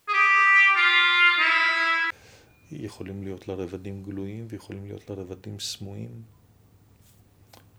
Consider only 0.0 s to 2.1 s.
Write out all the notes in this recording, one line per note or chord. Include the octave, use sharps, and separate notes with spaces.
G#4
G4
F4
E4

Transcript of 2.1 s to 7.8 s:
יכולים להיות לה רבדים גלויים ויכולים להיות לה רבדים סמויים.